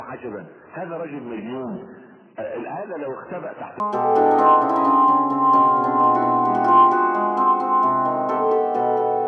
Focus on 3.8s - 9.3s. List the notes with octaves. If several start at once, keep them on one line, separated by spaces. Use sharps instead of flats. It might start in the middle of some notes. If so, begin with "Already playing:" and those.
Already playing: G#3
B2 G4 A4
B2 D4 E4
D#4
B2 C4 D4
C#3 D#4
E4
C#4 D#4
C#3 C4 D4
C#3 C#4
C#3 C4
B2 C#4
B2
C4 D4
B2 F4
E4 F#4
B2
G#3 G4
F#4
F3 F4 G4
F3 F#4 G#4
G#3
C4
C4
C3
D#3
B3 G4 A4
B3 G4 A4
B2 A4 B4
B3 G4 A4